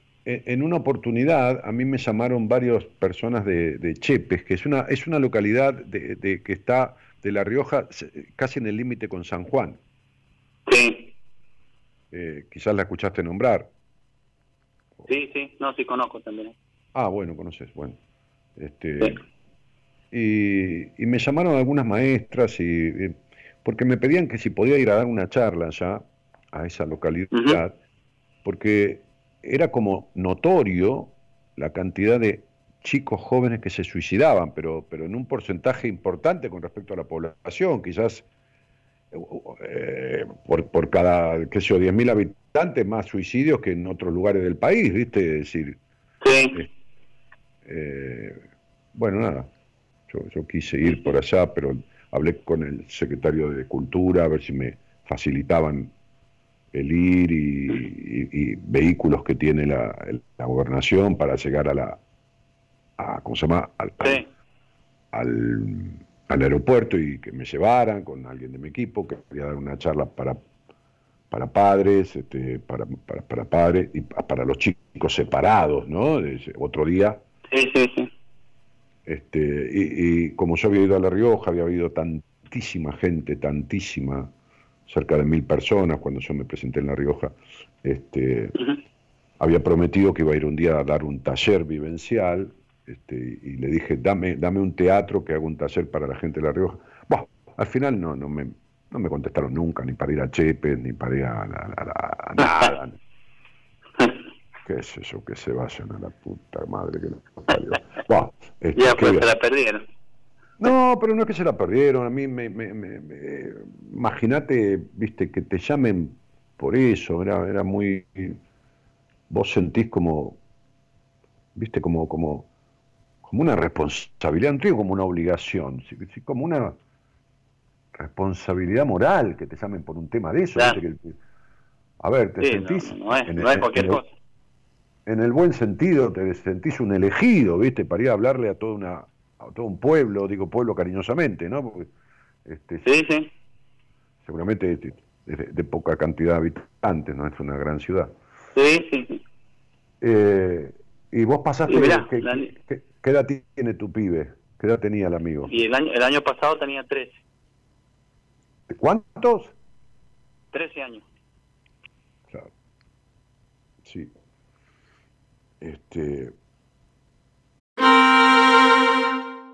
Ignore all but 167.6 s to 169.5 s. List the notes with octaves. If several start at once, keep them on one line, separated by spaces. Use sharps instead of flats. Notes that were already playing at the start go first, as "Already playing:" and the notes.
C4 A#4